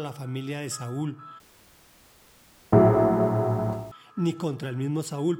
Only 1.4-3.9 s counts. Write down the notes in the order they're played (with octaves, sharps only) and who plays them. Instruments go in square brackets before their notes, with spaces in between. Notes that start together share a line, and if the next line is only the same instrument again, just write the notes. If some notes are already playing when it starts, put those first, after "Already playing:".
[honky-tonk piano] A#1 A2 F#3 G#4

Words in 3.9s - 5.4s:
ni contra el mismo Saúl